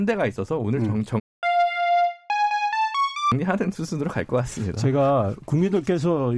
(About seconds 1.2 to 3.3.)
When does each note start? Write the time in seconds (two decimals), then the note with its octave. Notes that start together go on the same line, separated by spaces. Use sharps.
1.43 F5
2.30 G#5
2.51 G#5
2.73 A5
2.94 C#6
3.16 D6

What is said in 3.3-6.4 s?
음. 리하는 수순으로 갈것 같습니다. 제가 국민들께서